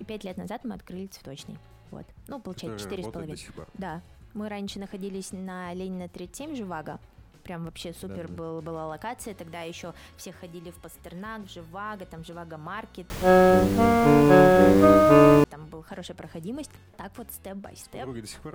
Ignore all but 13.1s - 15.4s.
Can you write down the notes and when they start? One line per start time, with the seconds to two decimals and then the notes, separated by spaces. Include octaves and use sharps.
13.23 F#3
13.50 G2
13.76 A#3
14.03 D3
14.28 F#3
14.55 G2
14.81 D#4
15.07 D3